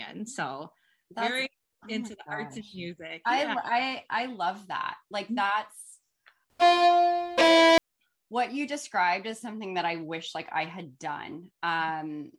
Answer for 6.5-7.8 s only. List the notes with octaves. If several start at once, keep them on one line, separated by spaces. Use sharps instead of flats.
F4
E4